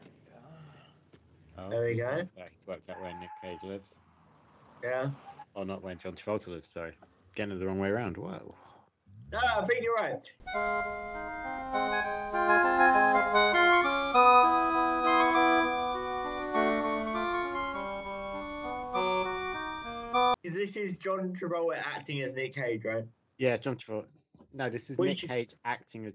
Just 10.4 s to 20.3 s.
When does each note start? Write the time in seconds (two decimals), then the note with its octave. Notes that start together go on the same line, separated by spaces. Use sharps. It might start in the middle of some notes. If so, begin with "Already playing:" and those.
10.47 F#5
10.53 G#3 F5
10.84 G#3
11.14 D#4
11.44 C4
11.73 G#3 F#5
11.92 G#5
12.04 G#3 G5
12.33 F4 G5
12.49 G#5
12.64 C4 A5
12.79 G#5
12.94 G#3 G#5
13.14 F5
13.24 G#3
13.34 F#5
13.53 F4 C6
13.72 C#6
13.84 C#4 D6
14.14 B3 D#6
14.43 E4
14.74 B3
15.04 E4 C6
15.19 C#6
15.34 B3 D6
15.64 B3
15.94 F#4
16.24 D4
16.54 A3 C#6
16.83 A3 C#6
17.06 C#6
17.14 F4 D6
17.33 C#6
17.43 C#4
17.54 C6
17.73 G3 C#6
18.04 G3
18.33 D4
18.63 B3
18.94 F#3 D6
19.24 F#4
19.53 D#4
19.84 A#3
20.13 B3 D6